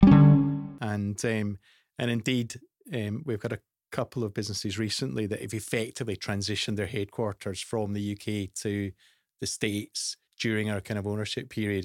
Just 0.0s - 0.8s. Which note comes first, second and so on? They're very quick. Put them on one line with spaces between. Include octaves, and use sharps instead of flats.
G3 C#4 D3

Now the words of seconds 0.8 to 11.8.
and um, and indeed um, we've got a couple of businesses recently that have effectively transitioned their headquarters from the UK to the States during our kind of ownership period.